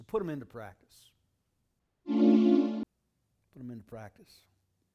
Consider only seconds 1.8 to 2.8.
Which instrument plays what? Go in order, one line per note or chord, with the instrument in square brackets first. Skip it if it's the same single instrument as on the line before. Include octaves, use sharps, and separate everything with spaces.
[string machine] A3 C#4 D4 F4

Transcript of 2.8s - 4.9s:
Put them into practice.